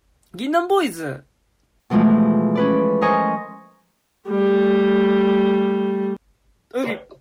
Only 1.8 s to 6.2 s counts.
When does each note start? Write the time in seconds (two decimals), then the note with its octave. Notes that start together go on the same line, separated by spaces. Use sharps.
1.90 B2 E3 F3 G#3 A3
2.55 C#4 B4 D5
3.01 A#4 C5 D#5 G#5 C#6
4.29 G3 A3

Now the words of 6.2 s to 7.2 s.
及び、